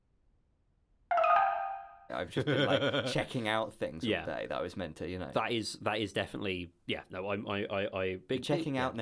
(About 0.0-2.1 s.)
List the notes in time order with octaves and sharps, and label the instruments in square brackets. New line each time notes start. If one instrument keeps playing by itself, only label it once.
[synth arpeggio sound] F5
E5
D#6
F5
G5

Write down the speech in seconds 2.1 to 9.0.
I've just been like checking out things Yeah. all day that I was meant to, you know. that is that is definitely yeah. No, I'm I I, I big checking big- out yeah.